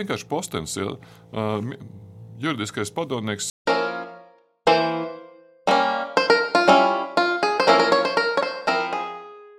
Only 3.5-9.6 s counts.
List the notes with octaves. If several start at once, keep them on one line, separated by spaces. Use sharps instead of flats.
F3 A#3 C#4 E4 A#4
E3 A#3 E4 C5
G3 A#3 C#4
C5
A#4
F4
G3 C#4 E4
F4
G#4
C5
F3 A#3 C#4 E4 A#4
A#4
C#5
C5
A#4
C#5
C5
F3 C4 E4 A#4
G#4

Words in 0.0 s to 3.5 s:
vienkārši postenis, ja, juridiskais padomnieks